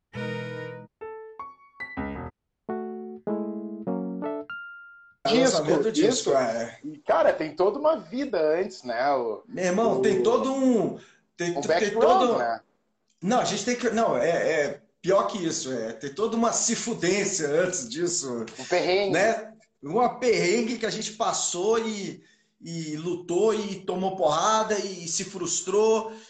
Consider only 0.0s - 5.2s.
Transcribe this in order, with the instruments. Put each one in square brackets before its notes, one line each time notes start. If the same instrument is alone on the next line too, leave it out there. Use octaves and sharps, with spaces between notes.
[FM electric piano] B2 G#3 [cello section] E3 D#4 A#4 [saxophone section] B4
[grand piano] A4
C#6
B6
C#2
E1
[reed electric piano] A3 F#4
G#3 A3 E4
F#3 A#3 C#4
D4 A4 E5
F6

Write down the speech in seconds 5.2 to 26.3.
disco. Do disco, é. E, cara, tem toda uma vida antes, né? O, Meu irmão, o, tem todo um... Tem, um tem todo... né? Não, a gente tem que... Não, é, é pior que isso, é. Tem toda uma cifudência antes disso. Um perrengue. Né? uma perrengue que a gente passou e, e lutou e tomou porrada e se frustrou